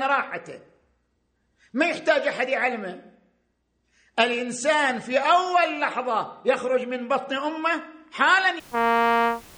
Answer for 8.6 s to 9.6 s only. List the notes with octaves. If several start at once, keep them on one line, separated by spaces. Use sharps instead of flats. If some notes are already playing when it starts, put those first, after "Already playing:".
A#3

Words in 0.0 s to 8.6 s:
راحته. ما يحتاج أحد يعلمه. الإنسان في أول لحظة يخرج من بطن أمه حالا